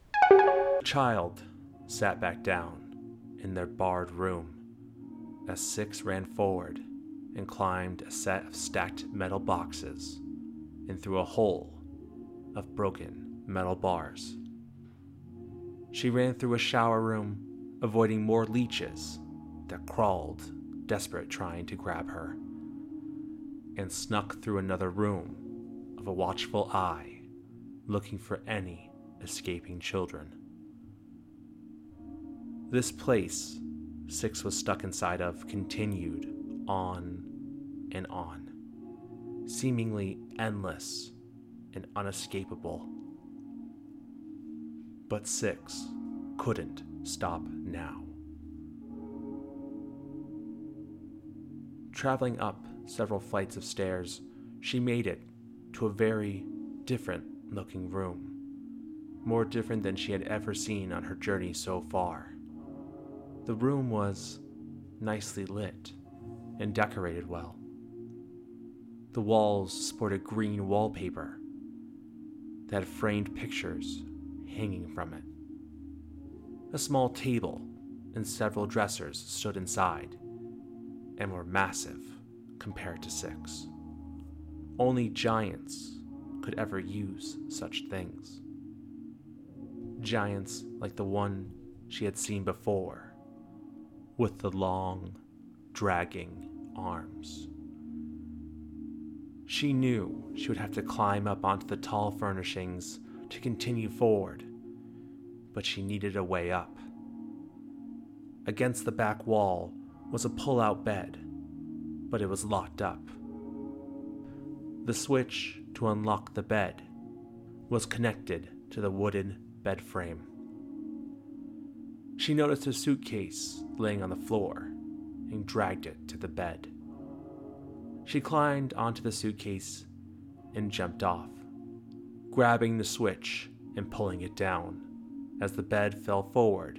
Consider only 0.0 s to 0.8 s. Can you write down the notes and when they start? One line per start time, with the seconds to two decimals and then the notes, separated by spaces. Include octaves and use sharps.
0.14 G#5
0.22 F#5
0.31 G4
0.39 G#5
0.47 C#5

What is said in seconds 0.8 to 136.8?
child sat back down in their barred room as Six ran forward and climbed a set of stacked metal boxes and through a hole of broken metal bars. She ran through a shower room, avoiding more leeches that crawled, desperate trying to grab her, and snuck through another room of a watchful eye, looking for any escaping children. This place Six was stuck inside of continued on and on, seemingly endless and unescapable. But Six couldn't stop now. Traveling up several flights of stairs, she made it to a very different looking room, more different than she had ever seen on her journey so far. The room was nicely lit and decorated well. The walls sported green wallpaper that had framed pictures hanging from it. A small table and several dressers stood inside and were massive compared to six. Only giants could ever use such things. Giants like the one she had seen before with the long, dragging arms. She knew she would have to climb up onto the tall furnishings to continue forward, but she needed a way up. Against the back wall was a pull out bed, but it was locked up. The switch to unlock the bed was connected to the wooden bed frame. She noticed a suitcase laying on the floor and dragged it to the bed. She climbed onto the suitcase and jumped off, grabbing the switch and pulling it down as the bed fell forward